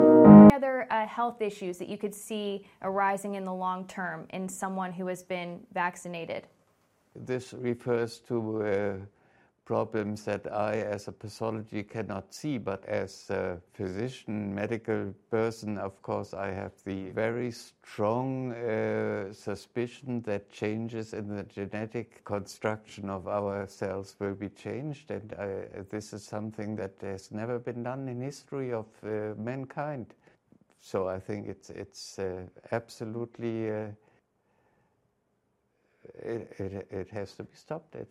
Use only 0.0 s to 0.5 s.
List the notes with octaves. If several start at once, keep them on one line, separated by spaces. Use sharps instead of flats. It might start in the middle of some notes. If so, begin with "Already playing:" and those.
Already playing: B2 A#3 D#4
G#2 D#3 G#3